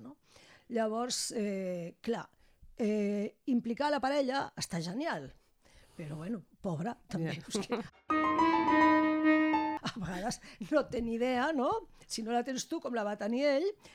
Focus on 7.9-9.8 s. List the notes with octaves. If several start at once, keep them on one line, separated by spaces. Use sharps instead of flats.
D#4 D#6
C6
E4 B5
A5
D#4 B5
B5
D#4
A5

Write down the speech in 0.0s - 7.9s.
No? Llavors, eh, clar, eh, implicar la parella està genial, però bueno, pobra, també, yeah.